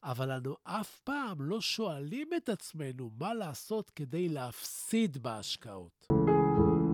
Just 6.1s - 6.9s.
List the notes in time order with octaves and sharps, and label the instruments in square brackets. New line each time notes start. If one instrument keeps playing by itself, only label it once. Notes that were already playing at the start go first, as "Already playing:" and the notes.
Already playing: [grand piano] C#2 C#3 E3 A3
G#4
C#2 C#3 E3 A3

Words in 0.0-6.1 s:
אבל אנו אף פעם לא שואלים את עצמנו מה לעשות כדי להפסיד בהשקעות.